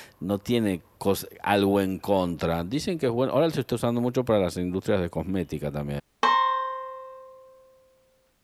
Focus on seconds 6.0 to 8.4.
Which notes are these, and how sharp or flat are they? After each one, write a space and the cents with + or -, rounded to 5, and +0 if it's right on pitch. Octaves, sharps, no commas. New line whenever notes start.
C5 +0 A#5 -10 C#6 -40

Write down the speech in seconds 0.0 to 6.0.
no tiene cos- algo en contra. Dicen que es bueno, ahora se está usando mucho para las industrias de cosmética también